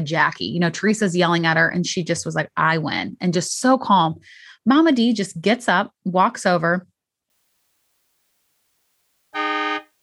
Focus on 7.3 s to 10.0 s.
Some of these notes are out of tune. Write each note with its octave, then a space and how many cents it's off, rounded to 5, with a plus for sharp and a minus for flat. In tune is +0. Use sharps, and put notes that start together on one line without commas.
D#4 -30 G#4 -5 G5 -15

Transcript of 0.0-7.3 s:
Jackie. You know, Teresa's yelling at her and she just was like, I win, and just so calm. Mama D just gets up, walks over.